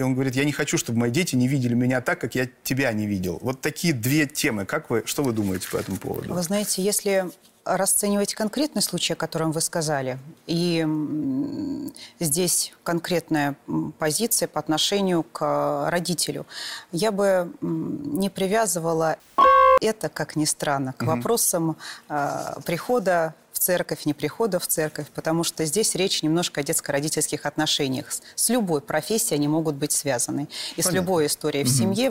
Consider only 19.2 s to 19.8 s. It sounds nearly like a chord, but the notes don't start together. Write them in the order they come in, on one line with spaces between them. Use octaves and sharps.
C#6 C6 C5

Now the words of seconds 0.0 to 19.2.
и он говорит, я не хочу, чтобы мои дети не видели меня так, как я тебя не видел. Вот такие две темы. Как вы, что вы думаете по этому поводу? Вы знаете, если расценивать конкретный случай, о котором вы сказали, и здесь конкретная позиция по отношению к родителю, я бы не привязывала